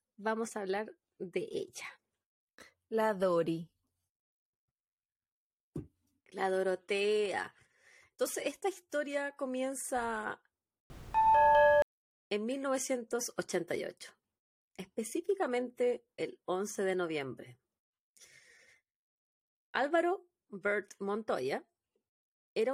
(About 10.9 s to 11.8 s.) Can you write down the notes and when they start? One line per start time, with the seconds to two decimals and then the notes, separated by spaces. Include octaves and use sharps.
11.14 A5
11.34 D5
11.55 D5